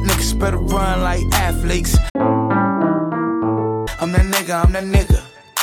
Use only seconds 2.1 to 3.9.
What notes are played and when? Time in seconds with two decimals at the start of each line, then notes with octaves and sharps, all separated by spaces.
2.15 C#4
2.20 A2 C4
2.50 G3 C#4
2.77 E4
2.80 E3 D#4
3.12 A#3 E4
3.42 A2
3.57 A4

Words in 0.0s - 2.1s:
Niggas better run like athletes.